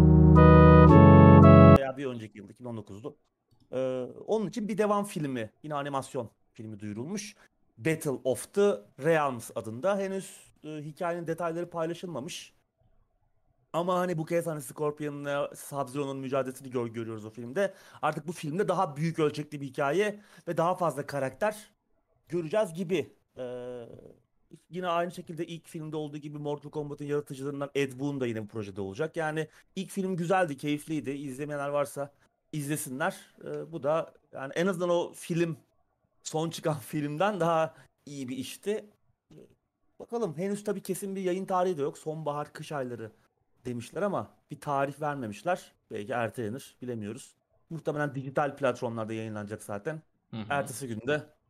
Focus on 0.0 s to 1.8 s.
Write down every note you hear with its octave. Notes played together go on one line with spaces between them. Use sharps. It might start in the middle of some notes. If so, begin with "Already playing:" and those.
Already playing: D#2 D#3 F#3
B4 D#5
F#2 C#3 E3 G#3 A4 C#5
C#5 E5